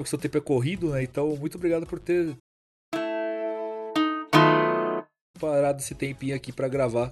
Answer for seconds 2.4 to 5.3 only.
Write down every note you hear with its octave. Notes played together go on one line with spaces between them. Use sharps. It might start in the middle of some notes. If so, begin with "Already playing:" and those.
A3 E4
D#4
D#3 F#3 A3 B3 D#4 F4